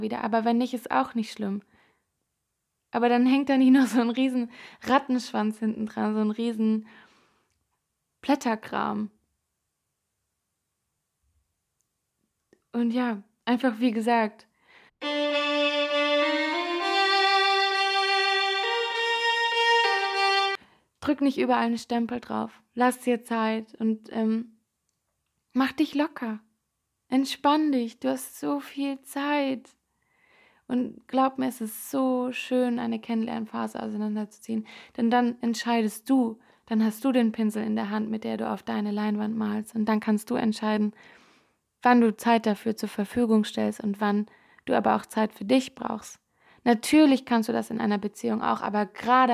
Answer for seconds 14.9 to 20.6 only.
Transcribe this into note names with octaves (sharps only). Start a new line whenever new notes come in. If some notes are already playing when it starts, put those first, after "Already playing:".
D4
D4
D4
D#4
F4
G4
G4
A#4
A#4
A#4
G4
G4